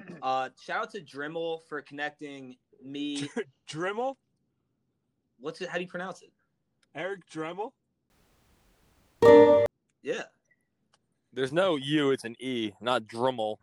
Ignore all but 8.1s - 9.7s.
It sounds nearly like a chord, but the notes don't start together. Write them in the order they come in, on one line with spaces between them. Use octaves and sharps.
A#4 D5 D4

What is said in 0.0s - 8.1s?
uh, shout out to Dremel for connecting me. Dremel, What's it? How do you pronounce it? Eric Dremel.